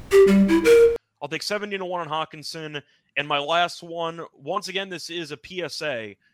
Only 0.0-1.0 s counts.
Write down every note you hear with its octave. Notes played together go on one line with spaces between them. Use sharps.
G4
G3
E4
A#4